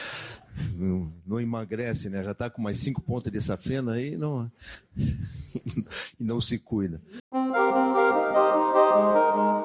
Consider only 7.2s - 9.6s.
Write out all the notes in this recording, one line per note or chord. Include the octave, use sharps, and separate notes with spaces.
C4
G4 A#4 F5
C4
G4 A#4 F5
D#4
G4 C5 D#5
D#4
G4 C5 D#5
G#3
D#4 A#4
G#3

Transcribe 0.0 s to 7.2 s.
Não, não, emagrece, né? Já está com mais cinco pontos de safena aí não, e não se cuida.